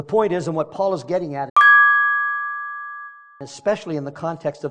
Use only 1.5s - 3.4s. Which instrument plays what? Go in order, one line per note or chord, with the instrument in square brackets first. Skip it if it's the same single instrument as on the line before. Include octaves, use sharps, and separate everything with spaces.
[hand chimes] D6 G#6